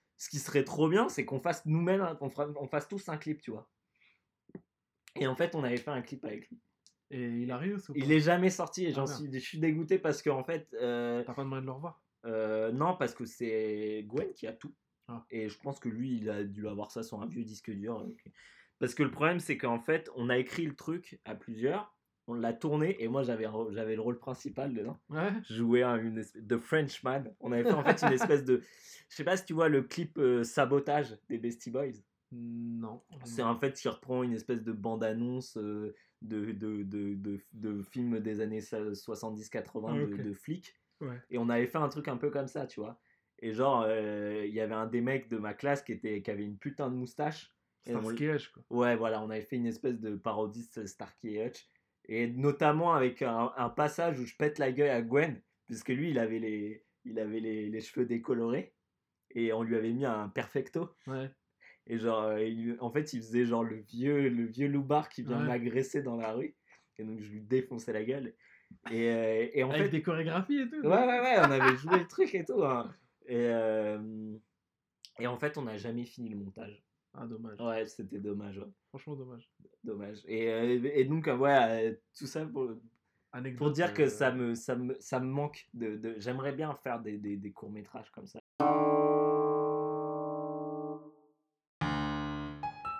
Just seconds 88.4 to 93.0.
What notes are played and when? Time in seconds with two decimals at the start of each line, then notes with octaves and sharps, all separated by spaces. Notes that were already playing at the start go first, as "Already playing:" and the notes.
88.60 D3 D#3
91.81 D2
92.63 G#5
92.85 E6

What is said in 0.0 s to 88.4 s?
Ce qui serait trop bien, c'est qu'on fasse nous-mêmes, qu'on fera- on fasse tous un clip, tu vois. Et en fait, on avait fait un clip avec lui. Et il arrive ou pas Il est jamais sorti et j'en Ah, suis, je suis dégoûté parce qu'en fait, euh, T'as pas demandé de le revoir? euh, non, parce que c'est Gwen qui a tout. Ah. Et je pense que lui, il a dû avoir ça sur un vieux disque dur. Parce que le problème, c'est qu'en fait, on a écrit le truc à plusieurs, on l'a tourné et moi, j'avais j'avais le rôle principal dedans. Ouais Je jouais un, une espèce de Frenchman. On avait fait en fait une espèce de. Je sais pas si tu vois le clip euh, Sabotage des Beastie Boys. Non. C'est en fait qui reprend une espèce de bande-annonce euh, de, de, de, de, de films des années 70-80 Ah, de, de flics. Ouais. Et on avait fait un truc un peu comme ça, tu vois. Et genre, euh, il y avait un des mecs de ma classe qui, était, qui avait une putain de moustache. Starsky Hutch, quoi. Ouais, voilà, on avait fait une espèce de parodiste Starkey Hutch. Et notamment avec un, un passage où je pète la gueule à Gwen, puisque lui, il avait les, il avait les, les cheveux décolorés. Et on lui avait mis un perfecto. Ouais. Et genre, euh, il- en fait, il faisait genre le vieux, le vieux loupard qui vient Ouais. m'agresser dans la rue. Et donc, je lui défonçais la gueule. Et, euh, et en Avec fait, des chorégraphies et tout. Ouais, ouais, ouais, on avait joué le truc et tout. hein. Et, euh, et en fait, on n'a jamais fini le montage. Ah, dommage. Ouais, c'était dommage, ouais. Franchement, dommage. Dommage. Et, euh, et donc, euh, ouais, euh, tout ça pour, Anecdote, pour dire que euh, ça me, ça me, ça me manque. De, de- J'aimerais bien faire des, des, des courts-métrages comme ça.